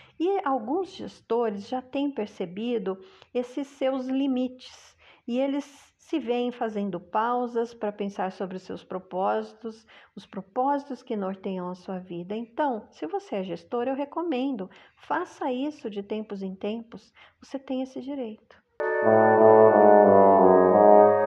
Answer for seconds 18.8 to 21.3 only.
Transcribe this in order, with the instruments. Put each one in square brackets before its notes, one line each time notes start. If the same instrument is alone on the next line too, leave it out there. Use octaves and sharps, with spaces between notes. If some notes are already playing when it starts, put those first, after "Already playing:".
Already playing: [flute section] D#4 F#4 A4 D5
[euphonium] A2
A2
G#2
G2
[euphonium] F#2 [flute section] D#4 G#4 C#5
[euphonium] G#2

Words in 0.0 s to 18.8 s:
E alguns gestores já têm percebido esses seus limites e eles se veem fazendo pausas para pensar sobre os seus propósitos, os propósitos que norteiam a sua vida. Então, se você é gestor, eu recomendo, faça isso de tempos em tempos, você tem esse direito